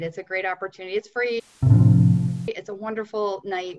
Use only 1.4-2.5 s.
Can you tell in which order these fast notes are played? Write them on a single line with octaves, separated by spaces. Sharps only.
C3 A2 D4 F3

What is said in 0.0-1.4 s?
It's a great opportunity. It's free.